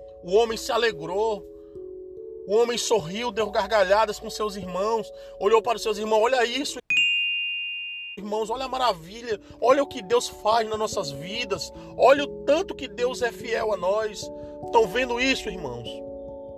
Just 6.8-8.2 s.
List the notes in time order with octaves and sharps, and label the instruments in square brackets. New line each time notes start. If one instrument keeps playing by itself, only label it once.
[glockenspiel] D#7
F7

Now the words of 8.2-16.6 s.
irmãos, olha a maravilha, olha o que Deus faz nas nossas vidas, olha o tanto que Deus é fiel a nós. Estão vendo isso, irmãos?